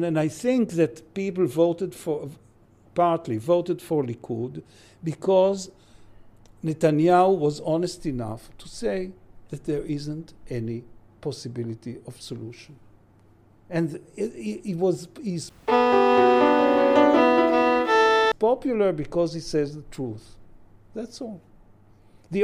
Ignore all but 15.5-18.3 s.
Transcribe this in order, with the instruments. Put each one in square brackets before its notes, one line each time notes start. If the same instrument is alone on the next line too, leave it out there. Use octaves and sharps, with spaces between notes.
[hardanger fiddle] B3 [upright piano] A4
[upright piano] G4
F#4
D4
C#4
C#4
D4
[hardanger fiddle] B3 [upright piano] E4
[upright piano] E4
[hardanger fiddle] B3
A4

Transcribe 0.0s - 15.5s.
and I think that people voted for, partly voted for Likud, because Netanyahu was honest enough to say that there isn't any possibility of solution. And he he was he's